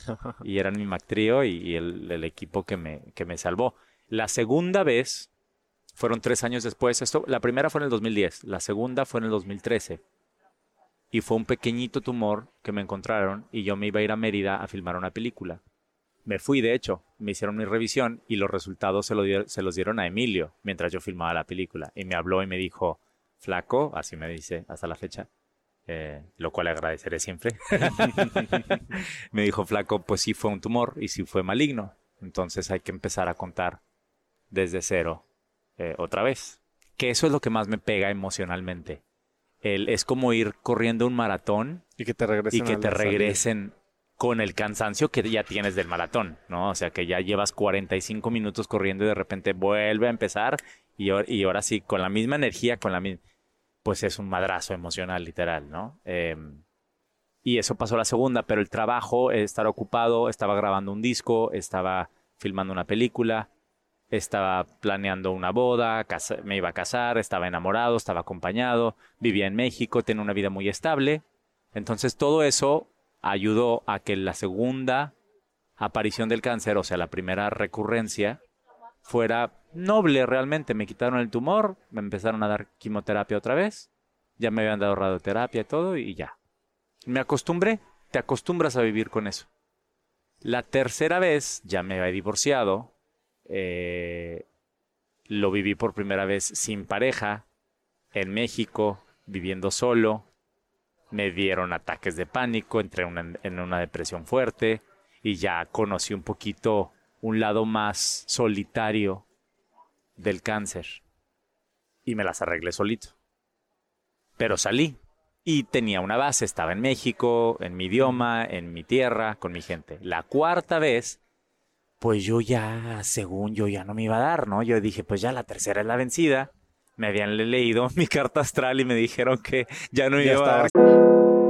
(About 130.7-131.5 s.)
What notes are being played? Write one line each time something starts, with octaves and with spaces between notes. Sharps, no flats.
F3 G#3 B3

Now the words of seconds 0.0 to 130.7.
y eran mi Mactrío y, y el, el, equipo que me, que me salvó. La segunda vez, fueron tres años después, esto, la primera fue en el 2010, la segunda fue en el 2013 y fue un pequeñito tumor que me encontraron y yo me iba a ir a Mérida a filmar una película. Me fui, de hecho, me hicieron mi revisión y los resultados se, los dieron a Emilio mientras yo filmaba la película. Y me habló y me dijo, flaco, así me dice hasta la fecha, eh, lo cual agradeceré siempre. me dijo, flaco, pues sí fue un tumor y sí fue maligno. Entonces hay que empezar a contar desde cero eh, otra vez. Que eso es lo que más me pega emocionalmente. El, es como ir corriendo un maratón y que te regresen, y que te regresen con el cansancio que ya tienes del maratón, ¿no? O sea, que ya llevas 45 minutos corriendo y de repente vuelve a empezar y, y ahora sí, con la misma energía, con la misma... Pues es un madrazo emocional, literal, ¿no? Em, y eso pasó la segunda, pero el trabajo, estar ocupado, estaba grabando un disco, estaba filmando una película, estaba planeando una boda, me iba a casar, estaba enamorado, estaba acompañado, vivía en México, tenía una vida muy estable. Entonces todo eso ayudó a que la segunda aparición del cáncer, o sea, la primera recurrencia, fuera noble realmente. Me quitaron el tumor, me empezaron a dar quimioterapia otra vez, ya me habían dado radioterapia y todo y ya. Me acostumbré, te acostumbras a vivir con eso. La tercera vez ya me había divorciado, eh, lo viví por primera vez sin pareja, en México, viviendo solo, me dieron ataques de pánico, entré en una depresión fuerte y ya conocí un poquito un lado más solitario del cáncer. Y me las arreglé solito. Pero salí y tenía una base, estaba en México, en mi idioma, en mi tierra, con mi gente. La cuarta vez, pues yo ya, según yo ya no me iba a dar, ¿no? Yo dije, pues ya la tercera es la vencida me habían leído mi carta astral y me dijeron que ya no iba a dar